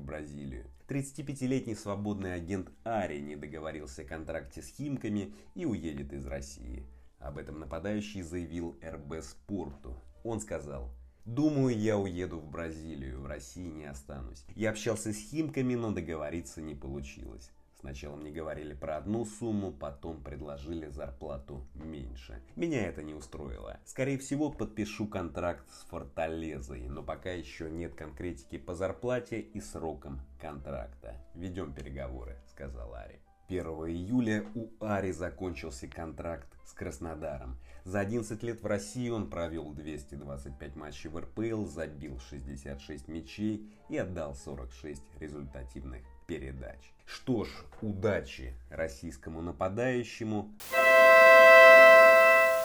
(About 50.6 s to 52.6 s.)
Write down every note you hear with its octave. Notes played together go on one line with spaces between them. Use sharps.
C5 E5